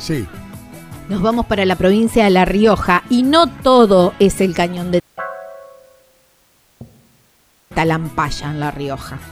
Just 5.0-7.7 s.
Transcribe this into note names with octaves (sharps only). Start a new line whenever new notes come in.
C5 C#5 E5 F#5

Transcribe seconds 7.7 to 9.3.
Talampaya en La Rioja.